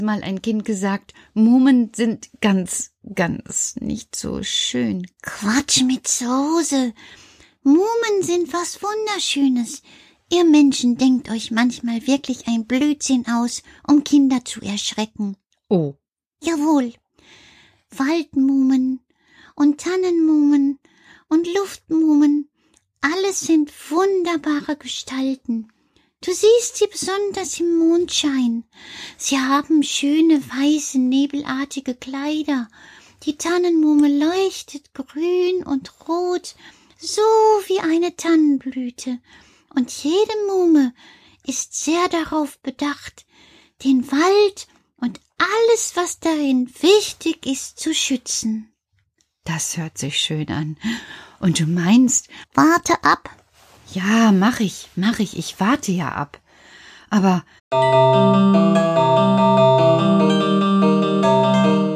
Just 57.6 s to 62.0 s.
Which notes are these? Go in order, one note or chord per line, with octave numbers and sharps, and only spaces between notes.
C3
B5
C3
G3
G3
E3
E3 G#5
C3
G3
C3
C3
E3
G3
D#3
G5
G3
G3
D#3
G3
C3 C#5
G3
C5
D#3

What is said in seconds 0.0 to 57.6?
mal ein Kind gesagt, Mumen sind ganz, ganz nicht so schön. Quatsch mit Soße. Mumen sind was Wunderschönes. Ihr Menschen denkt euch manchmal wirklich ein Blödsinn aus, um Kinder zu erschrecken. Oh, Jawohl. Waldmumen und Tannenmumen und Luftmumen. Alles sind wunderbare Gestalten. Du siehst sie besonders im Mondschein. Sie haben schöne weiße nebelartige Kleider. Die Tannenmume leuchtet grün und rot, so wie eine Tannenblüte. Und jede Mume ist sehr darauf bedacht, den Wald und alles, was darin wichtig ist, zu schützen. Das hört sich schön an. Und du meinst, Warte ab. Ja, mach ich, mach ich, ich warte ja ab. Aber,